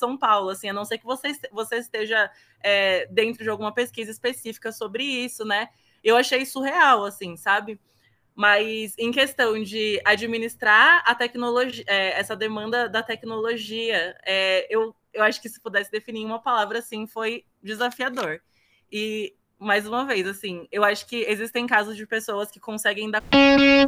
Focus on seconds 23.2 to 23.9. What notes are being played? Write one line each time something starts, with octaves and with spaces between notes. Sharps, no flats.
C#4
C#4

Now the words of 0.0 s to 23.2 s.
São Paulo, assim, a não ser que você, você esteja é, dentro de alguma pesquisa específica sobre isso, né? Eu achei surreal, assim, sabe? Mas em questão de administrar a tecnologia, é, essa demanda da tecnologia, é, eu, eu acho que se pudesse definir uma palavra assim, foi desafiador. E mais uma vez, assim, eu acho que existem casos de pessoas que conseguem dar